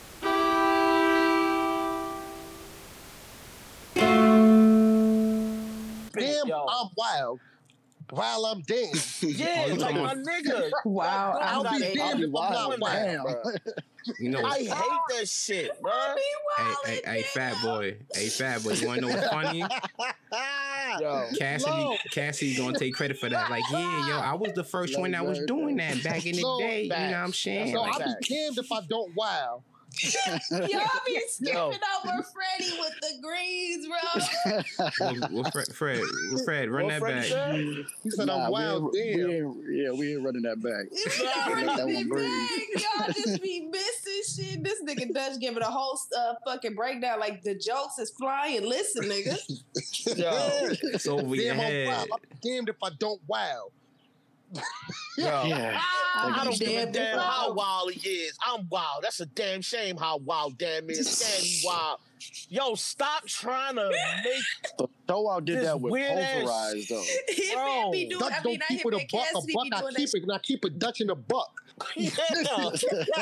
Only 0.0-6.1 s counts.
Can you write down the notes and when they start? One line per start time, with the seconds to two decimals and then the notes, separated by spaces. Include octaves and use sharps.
0.22 E4 G4
3.96 A3 F4 F#4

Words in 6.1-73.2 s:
Stop Damn, yo. I'm wild. While I'm dancing. Yeah, oh, you like talking my nigga. Wow, Like, I'll don't be gotta damned hate if I'm not doing wild. That, bro. You know, I hey, hate that shit, bro. hey, hey, fat boy, hey, fat boy. You wanna know what's funny? Yo, Cassidy, No. Cassidy gonna take credit for that. Like, yeah, yo, I was the first No, one that was doing that back in the No, day. You know what I'm saying? So Like I'll that. be damned if I don't wow. Y'all be skipping Yo. over Freddie with the greens, bro. well, well, Fred, Fred, Fred, run What that Freddie back. said? He said I'm wild. we ain't, we ain't, yeah, we ain't running that back. Y'all Let that really one be breathe. big. Y'all just be missing shit. This nigga Dutch giving a whole uh, fucking breakdown like the jokes is flying. Listen, nigga. Yo, It's over your Damn, I'm head. wild. I'll be damned if I don't wow. Yo. Yeah. I don't give a Damn, damn how wild he is. I'm wild. That's a damn shame how wild damn is. Damn, he wild. Yo, stop trying to make. The show out did that with weird ass- pulverized though. Him Bro. and be doing. Dutch I mean, don't I keep it a and buck. A buck, I keep that. it, I keep it Dutch in the buck. Yeah, I've